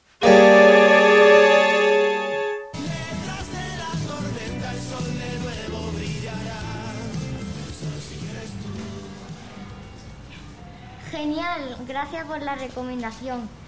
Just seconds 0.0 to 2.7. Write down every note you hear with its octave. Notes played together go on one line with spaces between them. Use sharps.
G3 A#3 G#4 C#5 D5 A5